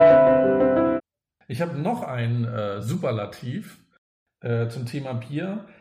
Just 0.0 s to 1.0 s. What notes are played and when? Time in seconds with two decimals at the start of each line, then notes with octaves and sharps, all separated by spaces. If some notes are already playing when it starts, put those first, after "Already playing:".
Already playing: D3 B4 E5
0.10 C4
0.27 C4
0.44 G3
0.60 C4
0.76 E4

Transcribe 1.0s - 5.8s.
Ich habe noch ein äh, Superlativ äh, zum Thema Bier.